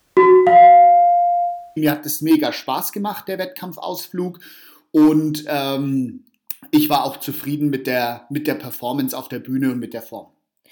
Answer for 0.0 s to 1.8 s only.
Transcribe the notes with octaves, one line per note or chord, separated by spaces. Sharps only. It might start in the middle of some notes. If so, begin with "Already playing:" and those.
F#4
F5